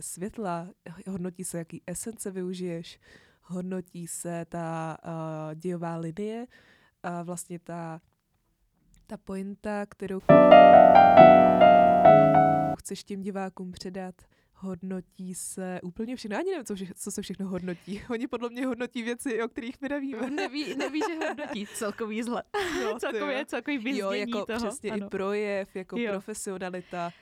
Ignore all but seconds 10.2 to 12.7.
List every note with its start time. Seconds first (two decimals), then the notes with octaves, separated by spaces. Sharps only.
10.29 F#3 B3 D4 D5 E5
10.51 D#5 F5
10.73 E5 F#5
10.95 F5 G5
11.17 F#3 B3 D4 E5 F#5
11.61 D#5 F5
12.05 D#3 G#3 C#4 E5 F#5
12.34 E5 F#5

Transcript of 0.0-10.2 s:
světla, hodnotí se, jaký esence využiješ, hodnotí se ta uh, dějová linie, a vlastně ta, ta pointa, kterou